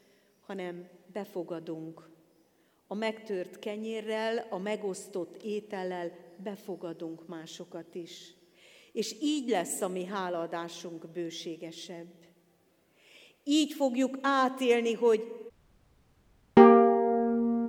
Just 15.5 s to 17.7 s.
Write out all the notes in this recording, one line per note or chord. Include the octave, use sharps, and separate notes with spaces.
A#3 G4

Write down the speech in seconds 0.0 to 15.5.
hanem befogadunk. A megtört kenyérrel, a megosztott étellel befogadunk másokat is. És így lesz a mi hálaadásunk bőségesebb. Így fogjuk átélni, hogy